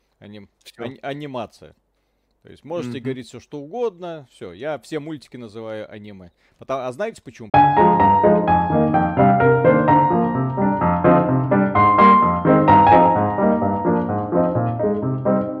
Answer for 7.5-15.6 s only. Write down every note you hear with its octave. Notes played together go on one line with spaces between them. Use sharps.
D3 G#5
F3 G#3 A#5
G2 A#5
F3 G#3 D#4
F2 G#5
D#3 A#3 D#4
F2 G5
C3 G3 D4 F5
C3 A#4
D#3 A#3 D4 C5
D3 A#5
F3 A#3
C3
G3 D4
F2
D3 F3 C4 D#4
C3
G3 D4
G#2 C6
G3 A#3 C6
F2
D#3 G#3 C4 D#4
G2 A#5
G#5
F3 C4 D#4 A#5
G#2
G3 A#3 D#4
G2
F3 A#3 D4
G#2
F3 C4 D#4
A#2
G#3 D#4
C3
G3 C4 D#4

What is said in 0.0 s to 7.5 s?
Анимация. То есть можете mm-hmm. говорить все что угодно, все, я все мультики называю аниме. Потому, а знаете почему?